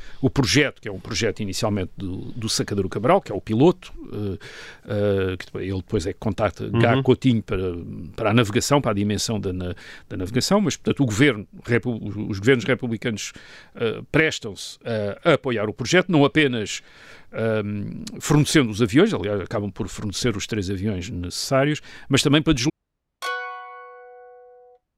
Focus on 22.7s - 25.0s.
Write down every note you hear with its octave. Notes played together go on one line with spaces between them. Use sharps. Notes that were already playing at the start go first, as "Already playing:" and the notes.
B4 F#5 C#6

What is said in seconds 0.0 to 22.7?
o projeto, que é um projeto inicialmente do, do Sacadura Cabral, que é o piloto, uh, uh, que ele depois é que contacta uhum. Gá Coutinho para, para a navegação, para a dimensão da, na, da navegação, mas, portanto, o governo, os governos republicanos uh, prestam-se a, a apoiar o projeto, não apenas um, fornecendo os aviões, aliás, acabam por fornecer os três aviões necessários, mas também para